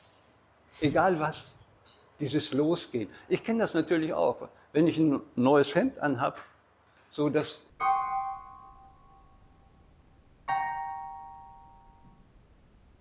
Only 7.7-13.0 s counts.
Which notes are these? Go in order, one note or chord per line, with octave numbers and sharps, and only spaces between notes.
G5 C6 C#6 D#6 F#6 C#7
G5 A#5 C#6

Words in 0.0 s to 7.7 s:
Egal was, dieses Losgehen. Ich kenne das natürlich auch wenn ich ein neues Hemd anhab, so, das